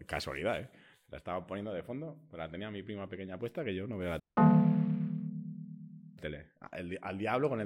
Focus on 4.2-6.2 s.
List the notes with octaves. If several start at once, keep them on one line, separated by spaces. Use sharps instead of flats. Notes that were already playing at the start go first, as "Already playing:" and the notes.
D#3 E3 G3 A#3